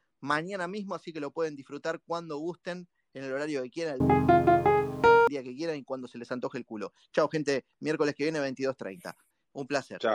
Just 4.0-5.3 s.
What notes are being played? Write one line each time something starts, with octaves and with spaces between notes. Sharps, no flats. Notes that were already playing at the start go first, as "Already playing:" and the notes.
Already playing: F2 C3 D#3 G#3
G#4
F4
F4
G#4
A#4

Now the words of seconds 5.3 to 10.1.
día que quieran y cuando se les antoje el culo. Chao, gente. Miércoles que viene, 22.30. Un placer.